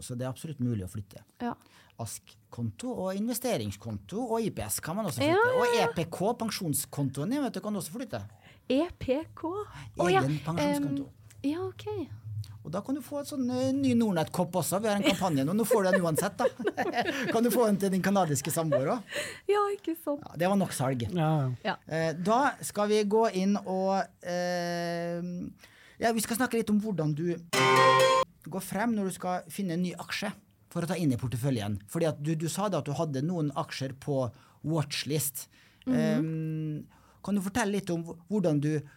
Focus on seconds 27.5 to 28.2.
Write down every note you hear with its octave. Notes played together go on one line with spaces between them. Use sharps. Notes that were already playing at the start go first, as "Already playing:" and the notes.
C3 F3 A3 G4 A4
A#4 C5
A#4 C5